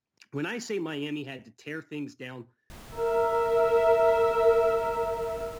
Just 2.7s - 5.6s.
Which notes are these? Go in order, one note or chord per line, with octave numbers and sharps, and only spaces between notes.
A#4 E5